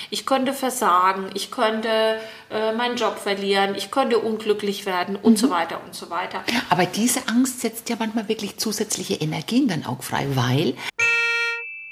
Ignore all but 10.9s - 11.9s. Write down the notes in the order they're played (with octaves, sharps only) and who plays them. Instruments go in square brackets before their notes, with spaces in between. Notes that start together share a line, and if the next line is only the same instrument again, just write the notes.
[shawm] A#4 [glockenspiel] D7 E7